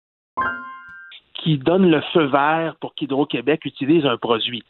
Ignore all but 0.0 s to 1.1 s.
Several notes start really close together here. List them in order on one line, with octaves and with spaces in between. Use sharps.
C6 G6 F6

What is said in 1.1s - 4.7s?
qui donne le feu vert pour qu'Hydro-Québec utilise un produit.